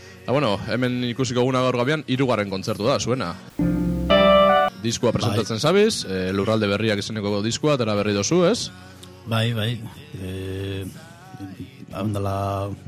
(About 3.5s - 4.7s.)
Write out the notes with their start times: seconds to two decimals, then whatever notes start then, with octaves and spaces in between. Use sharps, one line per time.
3.59 C2 F3 D4
4.10 G3 D5 E5
4.49 F#5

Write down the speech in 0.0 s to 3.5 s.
Eta bueno, hemen ikusiko guna gaur gabian, irugarren kontzertu da, zuena.